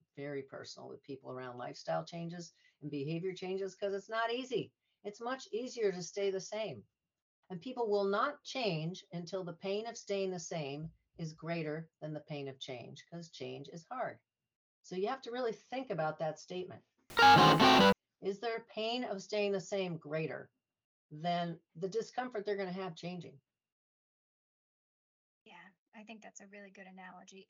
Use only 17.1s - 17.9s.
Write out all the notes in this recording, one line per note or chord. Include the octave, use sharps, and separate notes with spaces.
A#4 G#5
D#3 E3 A3 C#4 F#4 C5
A3 C4 F#4 G5
G3 B4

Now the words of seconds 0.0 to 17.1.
very personal with people around lifestyle changes and behavior changes because it's not easy. It's much easier to stay the same. And people will not change until the pain of staying the same is greater than the pain of change because change is hard. So you have to really think about that statement.